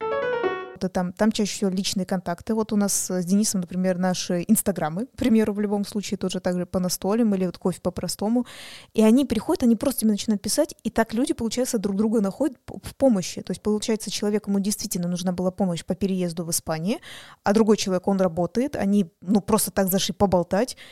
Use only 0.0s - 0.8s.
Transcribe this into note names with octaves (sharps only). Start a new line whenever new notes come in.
A4
C#5
B4
A#4
F#4